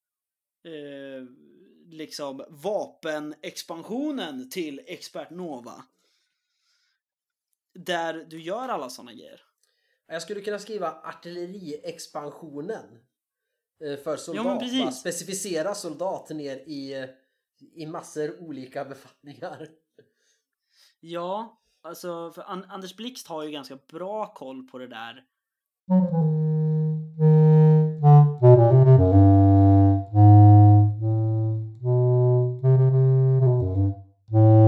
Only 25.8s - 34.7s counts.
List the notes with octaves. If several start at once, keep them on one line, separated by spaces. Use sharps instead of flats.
F#3
F3
E3
D#3
D#3
D3
B2
A#2
C3
C3
F#2
G2
G#2
A2
B2
C3
C3
C3
C3
B2
F#2
G2
A2